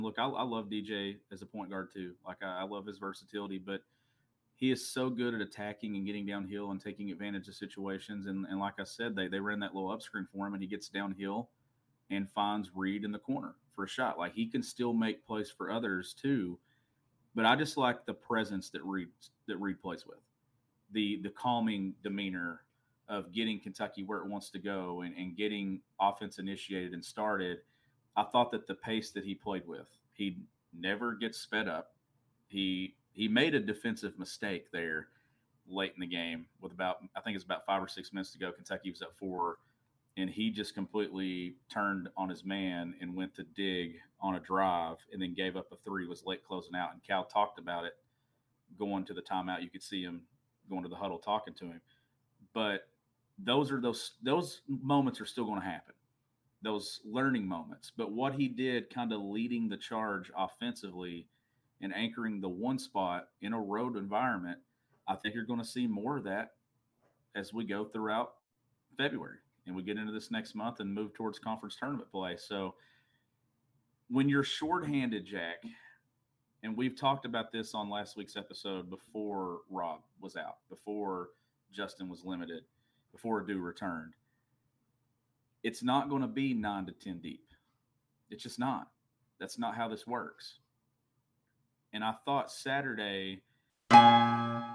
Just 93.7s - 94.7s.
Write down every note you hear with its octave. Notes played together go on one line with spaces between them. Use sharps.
A#2 G#5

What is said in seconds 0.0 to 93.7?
Look, I, I, love DJ as a point guard too. Like I, I love his versatility, but he is so good at attacking and getting downhill and taking advantage of situations. And, and like I said, they they ran that little up screen for him, and he gets downhill and finds Reed in the corner for a shot. Like he can still make plays for others too. But I just like the presence that Reed that Reed plays with, the the calming demeanor of getting Kentucky where it wants to go and, and getting offense initiated and started. I thought that the pace that he played with, he never gets sped up. He he made a defensive mistake there late in the game with about I think it's about five or six minutes to go. Kentucky was at four and he just completely turned on his man and went to dig on a drive and then gave up a three was late closing out and cal talked about it going to the timeout you could see him going to the huddle talking to him but those are those those moments are still going to happen those learning moments but what he did kind of leading the charge offensively and anchoring the one spot in a road environment i think you're going to see more of that as we go throughout february and we get into this next month and move towards conference tournament play. So when you're shorthanded, Jack, and we've talked about this on last week's episode before Rob was out, before Justin was limited, before Adou returned. It's not going to be nine to 10 deep. It's just not. That's not how this works. And I thought Saturday,